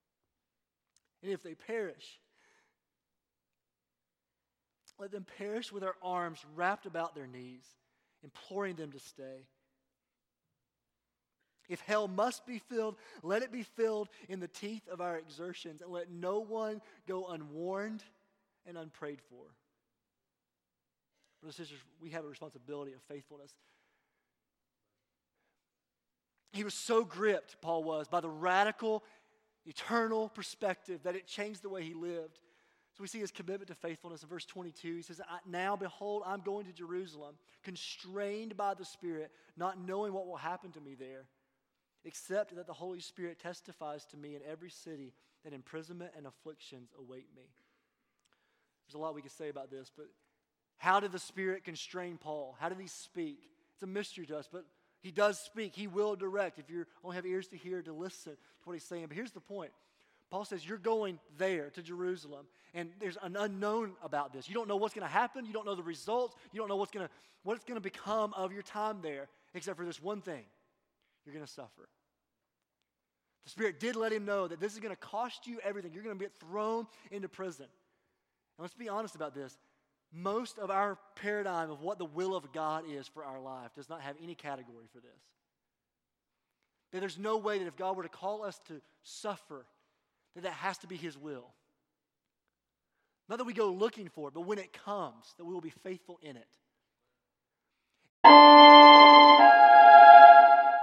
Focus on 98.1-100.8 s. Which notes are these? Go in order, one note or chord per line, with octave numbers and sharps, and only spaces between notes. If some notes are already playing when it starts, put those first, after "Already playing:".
D4 C6
F5 G#5